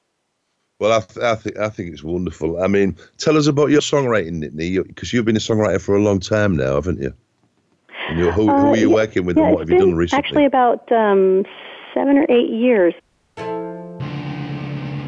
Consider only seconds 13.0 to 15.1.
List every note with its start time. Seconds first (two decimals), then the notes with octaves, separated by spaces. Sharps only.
13.37 F3 E4 A4
14.00 C#2 D3